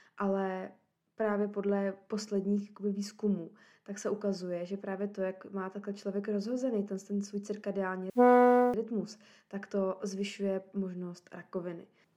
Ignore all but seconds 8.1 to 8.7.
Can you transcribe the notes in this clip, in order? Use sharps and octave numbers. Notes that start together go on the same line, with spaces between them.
B3